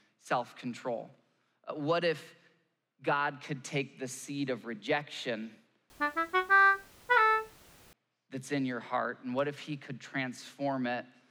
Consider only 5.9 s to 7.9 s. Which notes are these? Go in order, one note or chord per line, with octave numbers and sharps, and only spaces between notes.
D4
E4
F#4
G4
B4
A4